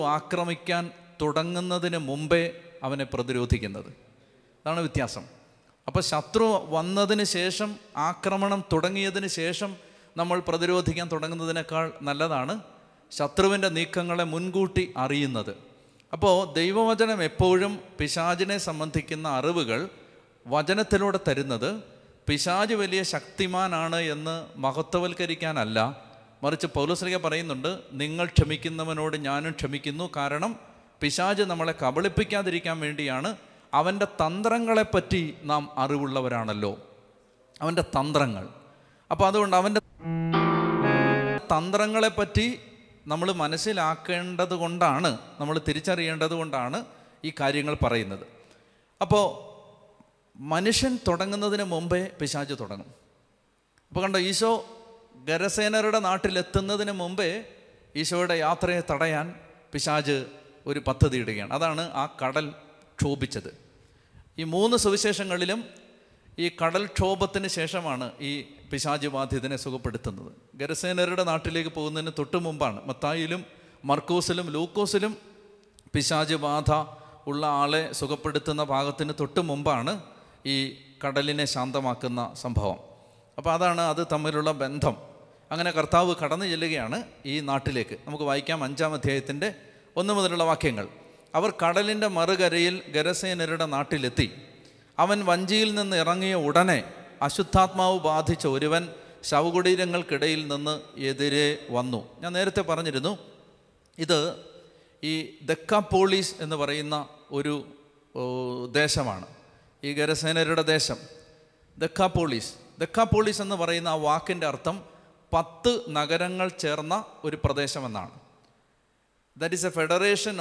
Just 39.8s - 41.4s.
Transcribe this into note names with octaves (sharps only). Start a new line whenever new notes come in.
E3
A2 F3 G4
C#3 G#3 C4